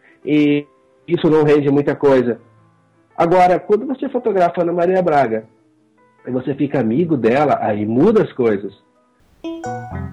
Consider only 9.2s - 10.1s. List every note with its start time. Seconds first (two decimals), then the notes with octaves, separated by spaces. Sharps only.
9.44 E4
9.64 A#2 B4 F#5
9.91 F2 C3 G3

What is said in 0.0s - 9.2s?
e isso não rende muita coisa? Agora, quando você fotografa Ana Maria Braga e você fica amigo dela, aí muda as coisas.